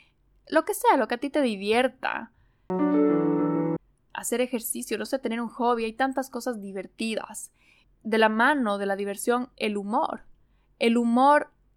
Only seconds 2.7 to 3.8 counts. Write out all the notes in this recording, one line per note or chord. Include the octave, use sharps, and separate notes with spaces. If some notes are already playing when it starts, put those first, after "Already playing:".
Already playing: F#3
D4
A4
E3
D4
E3
E3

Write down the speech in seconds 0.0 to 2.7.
lo que sea, lo que a ti te divierta,